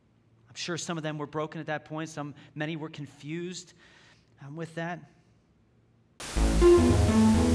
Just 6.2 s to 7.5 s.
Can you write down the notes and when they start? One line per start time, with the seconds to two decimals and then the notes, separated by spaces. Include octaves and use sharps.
6.36 A1
6.62 F4
6.77 E2
6.90 G#2
7.08 A3
7.34 E2